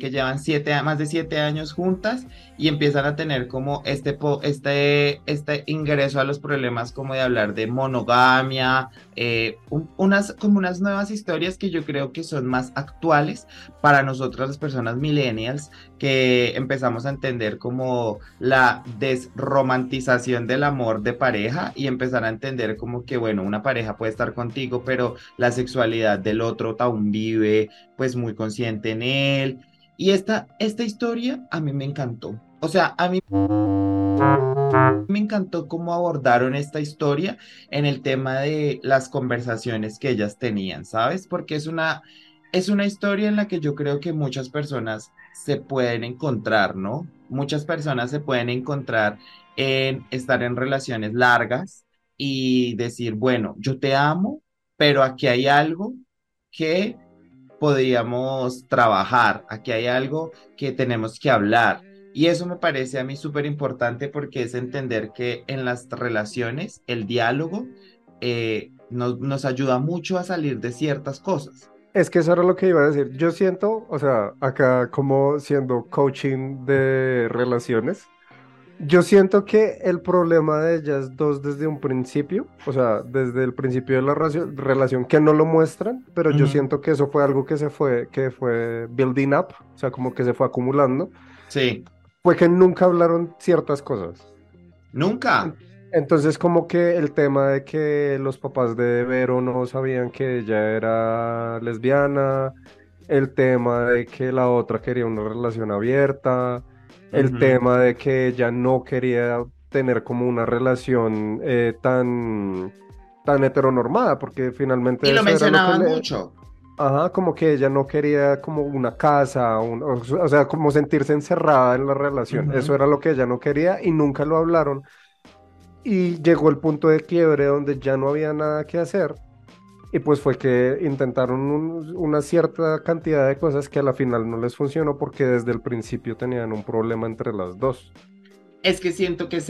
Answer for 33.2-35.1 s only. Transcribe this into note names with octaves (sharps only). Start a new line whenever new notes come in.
G2
G#2
G2
G#2 C#3
C3
C#3
G#2 C3